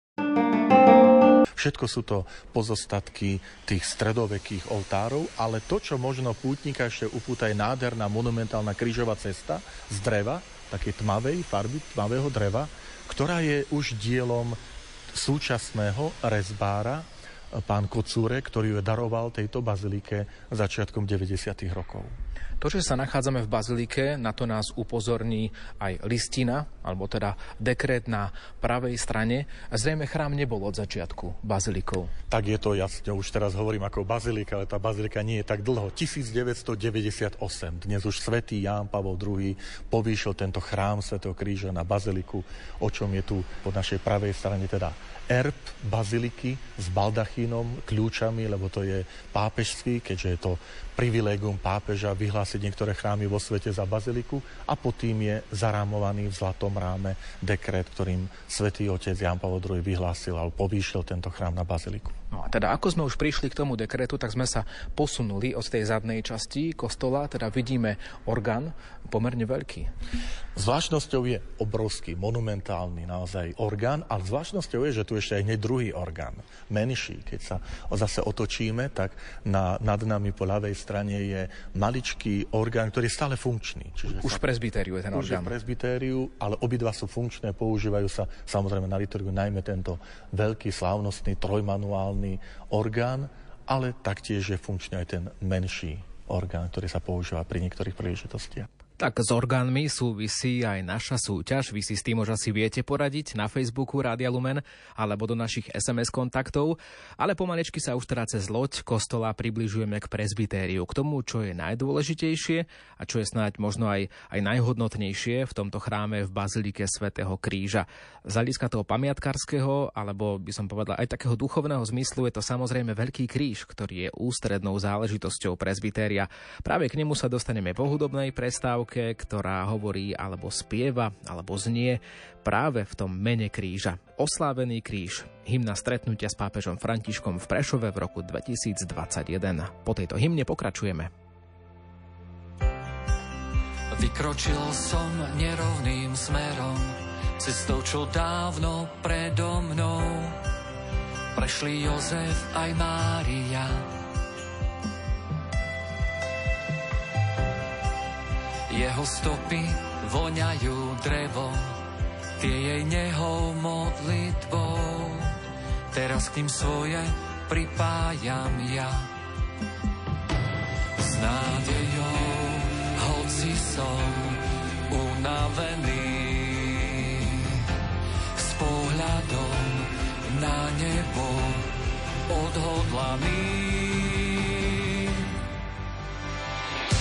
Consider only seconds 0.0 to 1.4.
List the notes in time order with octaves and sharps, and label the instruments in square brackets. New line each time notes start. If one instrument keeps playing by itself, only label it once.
[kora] D4
A#3
A3
C4
A#3
C4
D4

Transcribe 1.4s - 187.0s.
Všetko sú to pozostatky pozostatky tých stredovekých oltárov, ale to, čo možno pútnika ešte upúta, je nádherná monumentálna krížová cesta z dreva, také tmavej farby, tmavého dreva, ktorá je už dielom súčasného rezbára, pán Kocúre, ktorý ju daroval tejto bazilike začiatkom 90. rokov. To, že sa nachádzame v Bazilike, na to nás upozorní aj listina, alebo teda dekret na pravej strane. Zrejme chrám nebol od začiatku bazilikou. Tak je to jasne, už teraz hovorím ako bazilika, ale tá bazilika nie je tak dlho. 1998, dnes už svätý Ján Pavol II povýšil tento chrám svätého kríža na baziliku, o čom je tu po našej pravej strane teda erb baziliky s baldachínom, kľúčami, lebo to je pápežský, keďže je to privilégium pápeža vyhlásiť niektoré chrámy vo svete za baziliku a pod tým je zarámovaný v zlatom ráme dekret, ktorým svätý otec Jan Pavel II vyhlásil alebo povýšil tento chrám na baziliku. No a teda ako sme už prišli k tomu dekretu, tak sme sa posunuli od tej zadnej časti kostola, teda vidíme orgán pomerne veľký. Zvláštnosťou je obrovský, monumentálny naozaj orgán, ale zvláštnosťou je, že tu ešte aj hneď druhý orgán, menší. Keď sa zase otočíme, tak na, nad nami po ľavej strane je maličký orgán, ktorý je stále funkčný. Čiže už sa, presbytériu je ten už orgán. Už presbytériu, ale obidva sú funkčné, používajú sa samozrejme na liturgiu najmä tento veľký, slávnostný, trojmanuálny hlavný orgán, ale taktiež je funkčný aj ten menší orgán, ktorý sa používa pri niektorých príležitostiach. Tak s orgánmi súvisí aj naša súťaž. Vy si s tým už asi viete poradiť na Facebooku Rádia Lumen alebo do našich SMS kontaktov. Ale pomalečky sa už teda cez loď kostola približujeme k prezbitériu, k tomu, čo je najdôležitejšie a čo je snáď možno aj, aj najhodnotnejšie v tomto chráme v Bazilike svätého Kríža. Z hľadiska toho pamiatkárskeho, alebo by som povedal aj takého duchovného zmyslu, je to samozrejme veľký kríž, ktorý je ústrednou záležitosťou prezbitéria. Práve k nemu sa dostaneme po hudobnej prestávke pesničke, ktorá hovorí alebo spieva alebo znie práve v tom mene kríža. Oslávený kríž, hymna stretnutia s pápežom Františkom v Prešove v roku 2021. Po tejto hymne pokračujeme. Vykročil som nerovným smerom, cestou, čo dávno predo mnou. Prešli Jozef aj Mária, Jeho stopy voňajú drevo, tie jej nehou modlitbou. Teraz k ním svoje pripájam ja. S nádejou, hoci som unavený, s pohľadom na nebo odhodlaný.